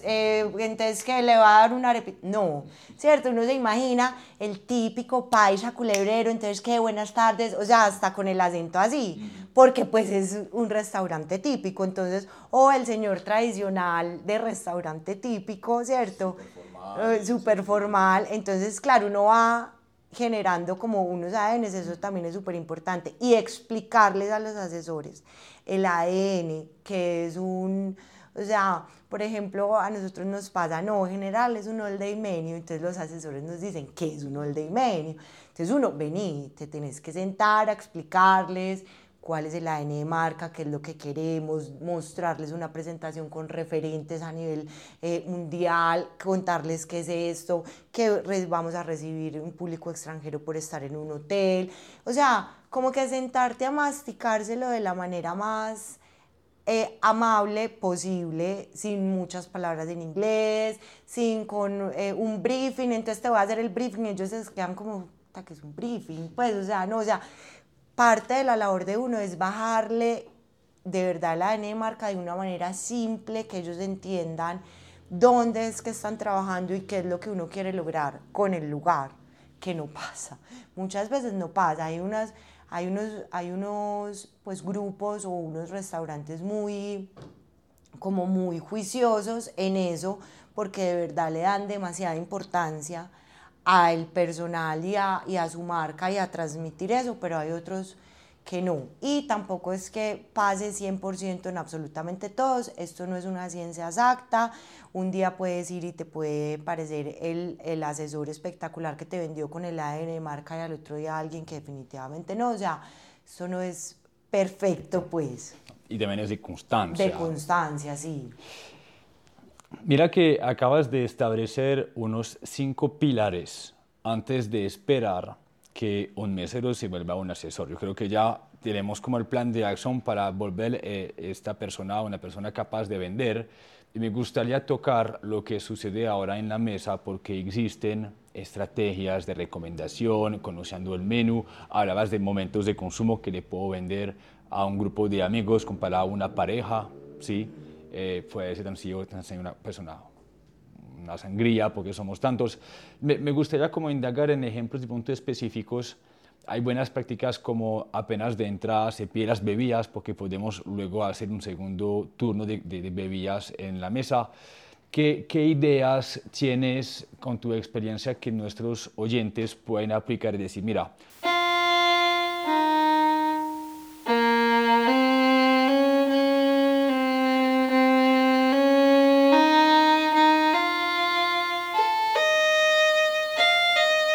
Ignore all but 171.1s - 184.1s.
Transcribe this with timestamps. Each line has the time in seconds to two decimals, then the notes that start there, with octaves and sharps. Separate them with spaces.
171.24 F4
172.45 D#4
174.06 A#3
174.87 C4
175.68 C#4
176.08 C#4
176.89 C4
177.70 C4
178.52 C#4
179.32 D#4
180.13 D#4
180.53 F4
181.74 A4
182.15 D#5
183.36 F5
183.76 D#5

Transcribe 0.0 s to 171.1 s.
Eh, entonces, que le va a dar una arepita. No, ¿cierto? Uno se imagina el típico paisa culebrero, entonces, qué buenas tardes, o sea, hasta con el acento así, porque pues es un restaurante típico, entonces, o el señor tradicional de restaurante típico, ¿cierto? Súper formal. Eh, entonces, claro, uno va generando como unos ADNs, eso también es súper importante, y explicarles a los asesores el ADN, que es un, o sea, por ejemplo, a nosotros nos pasa, no, general es un old menio, entonces los asesores nos dicen, ¿qué es un old menio? Entonces uno, vení, te tenés que sentar a explicarles, cuál es el ADN de marca, qué es lo que queremos, mostrarles una presentación con referentes a nivel eh, mundial, contarles qué es esto, que vamos a recibir un público extranjero por estar en un hotel. O sea, como que sentarte a masticárselo de la manera más eh, amable posible, sin muchas palabras en inglés, sin con eh, un briefing, entonces te voy a hacer el briefing ellos se quedan como, que es un briefing? Pues, o sea, no, o sea, parte de la labor de uno es bajarle de verdad la ADN marca de una manera simple, que ellos entiendan dónde es que están trabajando y qué es lo que uno quiere lograr con el lugar, que no pasa. Muchas veces no pasa. Hay, unas, hay unos, hay unos pues, grupos o unos restaurantes muy como muy juiciosos en eso, porque de verdad le dan demasiada importancia al personal y a, y a, su marca y a transmitir eso, pero hay otros que no. Y tampoco es que pase 100% en absolutamente todos. Esto no es una ciencia exacta. Un día puedes ir y te puede parecer el, el asesor espectacular que te vendió con el ADN de marca y al otro día alguien que definitivamente no. O sea, eso no es perfecto, pues. Y también es de constancia. De constancia, sí. Mira que acabas de establecer unos cinco pilares antes de esperar que un mesero se vuelva un asesor. Yo creo que ya tenemos como el plan de acción para volver eh, esta persona una persona capaz de vender. Y me gustaría tocar lo que sucede ahora en la mesa porque existen estrategias de recomendación, conociendo el menú, hablabas de momentos de consumo que le puedo vender a un grupo de amigos comparado a una pareja, ¿sí? Eh, puede ser tan sencillo, tan una persona una sangría porque somos tantos. Me, gustaría como indagar en ejemplos de puntos específicos. Hay buenas prácticas como apenas de entrada se pide las bebidas porque podemos luego hacer un segundo turno de, de, bebidas en la mesa. ¿Qué, ¿Qué, ideas tienes con tu experiencia que nuestros oyentes pueden aplicar y decir, mira,